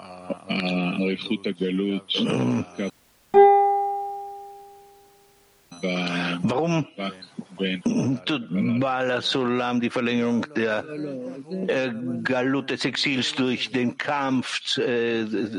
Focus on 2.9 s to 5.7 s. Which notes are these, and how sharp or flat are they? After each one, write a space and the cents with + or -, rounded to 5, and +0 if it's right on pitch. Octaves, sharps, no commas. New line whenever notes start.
G4 +40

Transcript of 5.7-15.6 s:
Warum tut Bala Sulam die Verlängerung der äh, Galut des Exils durch den Kampf äh,